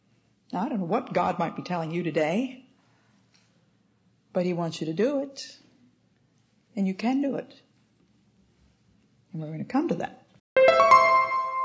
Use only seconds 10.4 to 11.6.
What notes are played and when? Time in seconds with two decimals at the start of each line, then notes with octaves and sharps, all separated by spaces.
10.57 C5
10.68 E5
10.80 C#6
10.91 C6